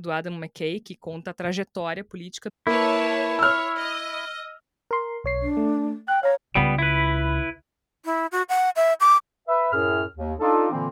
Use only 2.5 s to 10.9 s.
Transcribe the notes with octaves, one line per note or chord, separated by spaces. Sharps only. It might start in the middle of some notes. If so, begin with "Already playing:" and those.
A#3 E4 B4 C#5 A5
C#5 E6 F6
D#5
A#4 C6
B1 C#5 C7
D4
A3
G5 F#6
C#5 F5 A#5
C#2 G3 B3
E4 B4
E4
F#4
F#5
E5
D6
B4 E5
F#2 A2 G#4 F6
D#2
D4 D#4 F4 A4
A#2 D3 E3 A#3 C4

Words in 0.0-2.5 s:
do Adam McKay, que conta a trajetória política